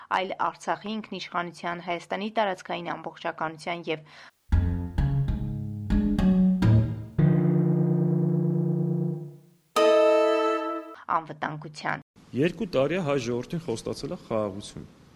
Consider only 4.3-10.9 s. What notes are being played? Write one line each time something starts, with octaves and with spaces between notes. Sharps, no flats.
F2
C#3
G#2
G#3 D4
F#3
D#2 A2
D3 D#3 F3
E4 A4 D#5